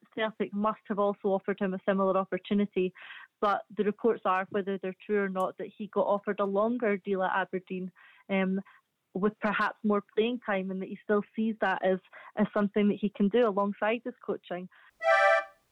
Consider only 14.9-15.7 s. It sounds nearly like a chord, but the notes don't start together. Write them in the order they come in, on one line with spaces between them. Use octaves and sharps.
E5 G5 D5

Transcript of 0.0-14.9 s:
Celtic must have also offered him a similar opportunity, but the reports are, whether they're true or not, that he got offered a longer deal at Aberdeen. Um, with perhaps more playing time, and that he still sees that as, as something that he can do alongside his coaching.